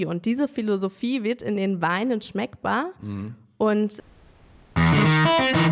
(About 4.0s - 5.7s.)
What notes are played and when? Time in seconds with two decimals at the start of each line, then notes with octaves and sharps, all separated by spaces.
4.77 E2
4.93 D3 G#3
5.04 D#3
5.25 E4
5.39 C4
5.55 E3 D#4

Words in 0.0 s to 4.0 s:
Und diese Philosophie wird in den Weinen schmeckbar. Und